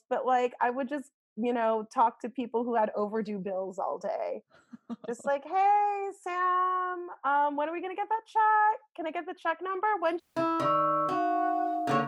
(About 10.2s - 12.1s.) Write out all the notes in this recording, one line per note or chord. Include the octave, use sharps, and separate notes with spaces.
E4
D#3 D5 C#6 E6
D#4 F#4 F5
D3 A#3 C#5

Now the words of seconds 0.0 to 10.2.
but like I would just, you know, talk to people who had overdue bills all day. Just like, hey, Sam, um, when are we gonna get that check? Can I get the check number? When'd